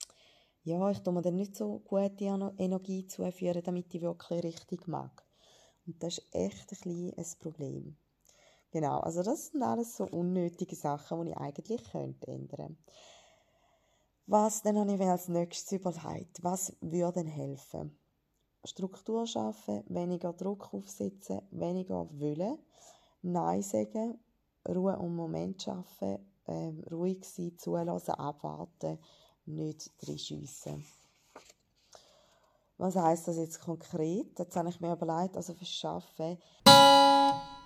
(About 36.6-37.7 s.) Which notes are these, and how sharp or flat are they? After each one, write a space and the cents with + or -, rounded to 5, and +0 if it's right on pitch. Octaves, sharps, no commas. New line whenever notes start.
C#4 +0 B5 +0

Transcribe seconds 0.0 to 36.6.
Ja, ich tue mir dann nicht so gute Energie zuführen, damit ich wirklich richtig mag. Und das ist echt ein ein Problem. Genau, also das sind alles so unnötige Sachen, die ich eigentlich könnte ändern Was dann habe ich mir als nächstes überlegt? Was würde helfen? Struktur schaffen, weniger Druck aufsetzen, weniger wollen, Nein sagen, Ruhe und Moment schaffen, ähm, ruhig sein, zulassen, abwarten, nicht reinschiessen. Was heißt das jetzt konkret? Jetzt habe ich mir überlegt, also fürs Arbeiten,